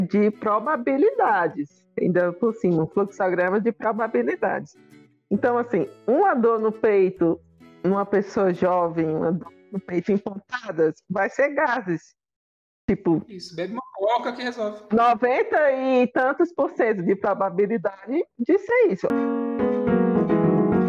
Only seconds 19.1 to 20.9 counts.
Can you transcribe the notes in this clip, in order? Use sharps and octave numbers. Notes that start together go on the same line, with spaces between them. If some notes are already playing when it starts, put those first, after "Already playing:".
Already playing: A#3 C#4
G#3 B3
F#3 A#3
E3 G#3
E3 G#3
D#3 F#3
E3 G#3
F#3 A#3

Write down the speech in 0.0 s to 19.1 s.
De probabilidades. Ainda por cima, um fluxograma de probabilidades. Então, assim, uma dor no peito, numa pessoa jovem, uma dor no peito em pontadas, vai ser gases. Tipo. Isso, bebe uma coca que resolve. 90 e tantos por cento de probabilidade de ser isso.